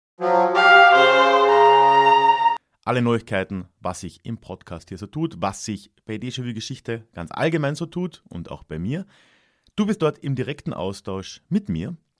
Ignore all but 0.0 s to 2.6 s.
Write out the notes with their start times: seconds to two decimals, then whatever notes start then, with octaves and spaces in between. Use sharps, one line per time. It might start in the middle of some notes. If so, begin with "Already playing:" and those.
0.20 F3 F#3
0.55 G4 F5
0.94 C#3 C5
1.49 A#5